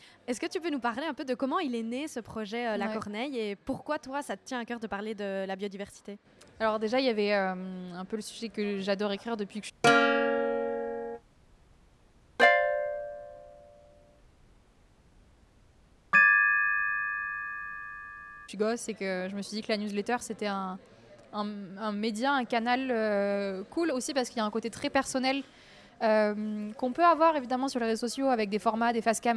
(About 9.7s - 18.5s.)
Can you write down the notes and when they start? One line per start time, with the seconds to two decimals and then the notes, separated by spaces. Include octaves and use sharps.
9.84 A#3 C#4
12.40 C5 D5 F5
16.13 D6 G#6 A6 D#7